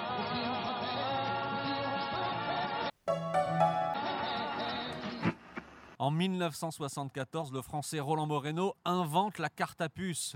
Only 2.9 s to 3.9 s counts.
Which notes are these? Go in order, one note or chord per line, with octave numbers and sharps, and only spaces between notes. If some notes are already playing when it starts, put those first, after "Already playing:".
E3 C#5 E5
D5 F#5
E3
E5 G#5